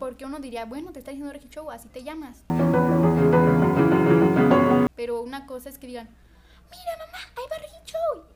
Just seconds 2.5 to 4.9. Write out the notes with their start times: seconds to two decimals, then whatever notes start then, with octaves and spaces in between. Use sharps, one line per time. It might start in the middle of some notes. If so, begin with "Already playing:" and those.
Already playing: E2
2.59 E3 C#4
2.73 E2 B4
2.88 E3 C#4
3.03 E2 G#4
3.17 C#3 G#3
3.32 E2 B4
3.47 C#3 G#3
3.62 F#2
3.76 C#3 E3
3.92 F#2
4.06 C#3 E3
4.22 F#2
4.36 C#3 G#3 B3
4.51 F#2 C#5
4.66 C#3 G#3 B3